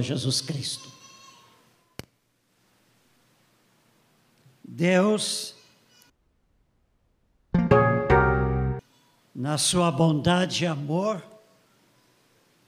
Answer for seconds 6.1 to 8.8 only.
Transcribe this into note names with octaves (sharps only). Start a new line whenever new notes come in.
F3 A#3
A#2 C#3 F3 G#4 C#5
C2 F#4 G4 A#4